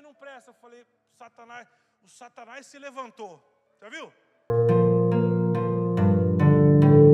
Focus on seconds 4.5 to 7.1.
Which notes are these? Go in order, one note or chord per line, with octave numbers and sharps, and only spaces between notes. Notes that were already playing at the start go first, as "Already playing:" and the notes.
Already playing: A#2
F3
A#3
F3
G2
D3
A2